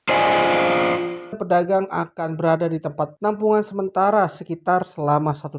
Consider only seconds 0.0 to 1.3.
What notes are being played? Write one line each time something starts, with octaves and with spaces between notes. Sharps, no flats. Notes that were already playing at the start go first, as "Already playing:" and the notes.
F4 C5 D5 D#5 G#5